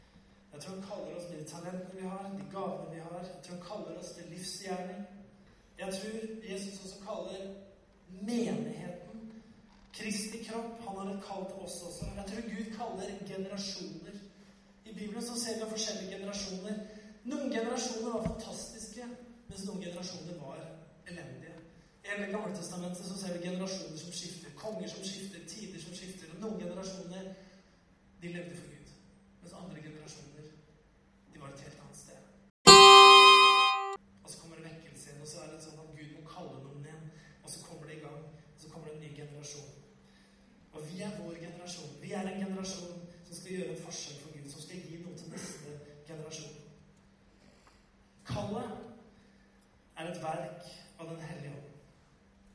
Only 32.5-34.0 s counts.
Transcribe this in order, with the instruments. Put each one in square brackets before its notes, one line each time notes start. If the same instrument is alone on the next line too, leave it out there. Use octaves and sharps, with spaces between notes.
[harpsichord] G4 [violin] C6 D#6